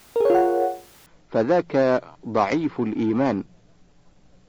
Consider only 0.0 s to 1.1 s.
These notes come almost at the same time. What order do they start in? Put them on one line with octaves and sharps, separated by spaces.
A#4 G#4 C#5 F4 F#5